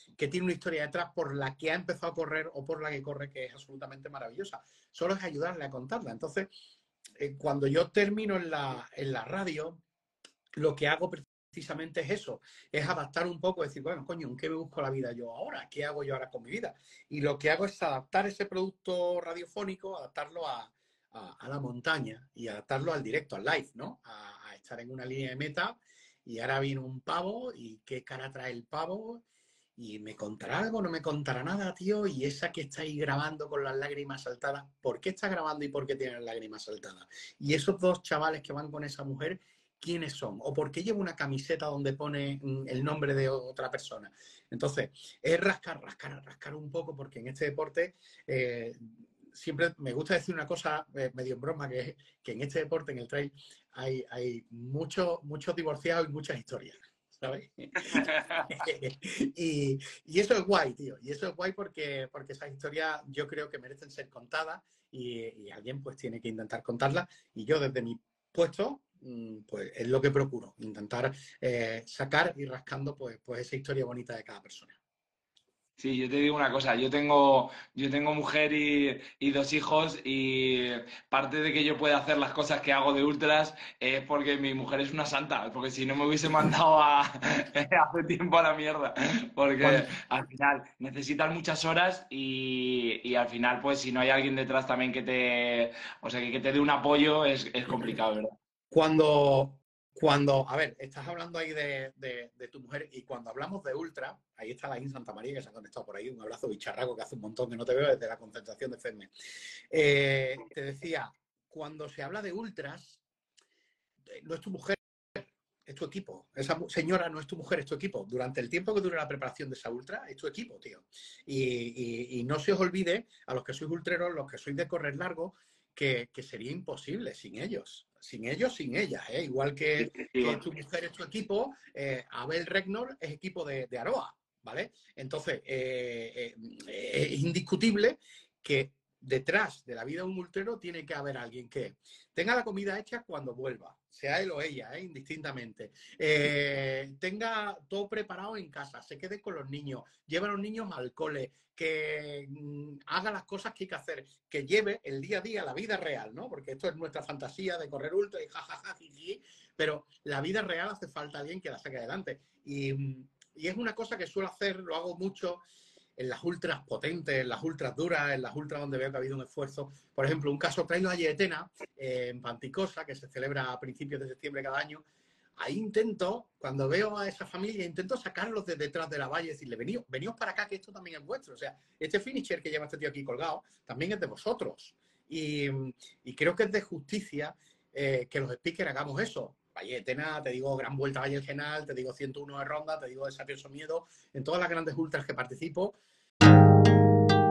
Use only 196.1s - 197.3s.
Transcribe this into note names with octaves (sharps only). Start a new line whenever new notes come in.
G#2 D#3 G3 A#3
A#3
G4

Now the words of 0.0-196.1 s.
que tiene una historia detrás por la que ha empezado a correr o por la que corre que es absolutamente maravillosa. Solo es ayudarle a contarla. Entonces, cuando yo termino en la, en la radio, lo que hago precisamente es eso, es adaptar un poco, decir, bueno, coño, ¿en qué me busco la vida yo ahora? ¿Qué hago yo ahora con mi vida? Y lo que hago es adaptar ese producto radiofónico, adaptarlo a, la montaña y adaptarlo al directo, al live, ¿no? A, estar en una línea de meta y ahora viene un pavo y qué cara trae el pavo y me contará algo, no me contará nada, tío, y esa que está ahí grabando con las lágrimas saltadas, ¿por qué está grabando y por qué tiene las lágrimas saltadas? Y esos dos chavales que van con esa mujer, quiénes son o por qué llevo una camiseta donde pone mm, el nombre de otra persona. Entonces, es rascar, rascar, rascar un poco porque en este deporte eh, siempre me gusta decir una cosa eh, medio en broma, que es que en este deporte, en el trail, hay, hay muchos muchos divorciados y muchas historias. ¿sabes? y, eso es guay, tío. Y eso es guay porque, porque esas historias yo creo que merecen ser contadas y, alguien pues tiene que intentar contarlas. Y yo desde mi puesto, pues es lo que procuro, intentar eh, sacar y rascando pues, pues esa historia bonita de cada persona. Sí, yo te digo una cosa, yo tengo, yo tengo mujer y, dos hijos y parte de que yo pueda hacer las cosas que hago de ultras es porque mi mujer es una santa, porque si no me hubiese mandado a, hace tiempo a la mierda, porque al final necesitas muchas horas y, al final pues si no hay alguien detrás también que te, o sea, que, te dé un apoyo es, es complicado, ¿verdad? Cuando, cuando, a ver, estás hablando ahí de, tu mujer y cuando hablamos de Ultra, ahí está la In Santa María que se ha conectado por ahí, un abrazo bicharraco que hace un montón que no te veo desde la concentración de FEME. Eh, te decía, cuando se habla de Ultras, eh, no es tu mujer, es tu equipo. Esa señora no es tu mujer, es tu equipo. Durante el tiempo que dure la preparación de esa ultra, es tu equipo, tío. Y, no se os olvide, a los que sois ultreros, los que sois de correr largo, que sería imposible sin ellos sin ellos, sin ellas. ¿eh? Igual que, tu mujer es tu equipo, eh, Abel Regnor es equipo de, Aroa, ¿vale? Entonces, eh, es indiscutible que detrás de la vida de un ultrero tiene que haber alguien que tenga la comida hecha cuando vuelva, sea él o ella, ¿eh? indistintamente. Eh, tenga todo preparado en casa, se quede con los niños, lleve a los niños al cole, que mm, haga las cosas que hay que hacer, que lleve el día a día, la vida real, ¿no? Porque esto es nuestra fantasía de correr ultra y jajaja, pero la vida real hace falta alguien que la saque adelante. Y, y es una cosa que suelo hacer, lo hago mucho en las ultras potentes, en las ultras duras, en las ultras donde veo que ha habido un esfuerzo. Por ejemplo, un caso traído a Yetena, eh, en Panticosa, que se celebra a principios de septiembre cada año. Ahí intento, cuando veo a esa familia, intento sacarlos de detrás de la valle y decirle, veníos, veníos para acá, que esto también es vuestro. O sea, este finisher que lleva este tío aquí colgado, también es de vosotros. Y, creo que es de justicia eh, que los speakers hagamos eso. Valle Tena, te digo Gran Vuelta Valle Genal, te digo 101 de Ronda, te digo Desafioso Miedo, en todas las grandes ultras que participo,